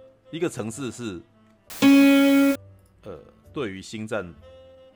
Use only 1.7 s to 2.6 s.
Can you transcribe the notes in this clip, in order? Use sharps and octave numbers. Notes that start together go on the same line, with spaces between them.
C#4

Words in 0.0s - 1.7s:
一个层次是。